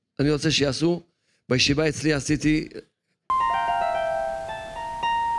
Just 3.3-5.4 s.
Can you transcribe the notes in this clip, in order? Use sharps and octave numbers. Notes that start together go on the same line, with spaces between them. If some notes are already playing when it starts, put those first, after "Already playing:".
Already playing: C6
A#5
F5 G5
F5
E5
G5
A5
A#5
A#5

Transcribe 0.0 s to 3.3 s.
אני רוצה שיעשו, בישיבה אצלי עשיתי